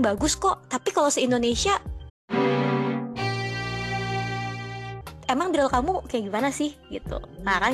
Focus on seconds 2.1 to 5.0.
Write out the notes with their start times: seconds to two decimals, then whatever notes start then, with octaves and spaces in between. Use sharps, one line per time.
2.31 C#3 G3 A#3 B3
3.14 A#1 G4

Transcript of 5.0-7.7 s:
emang drill kamu kayak gimana sih gitu? Nah kan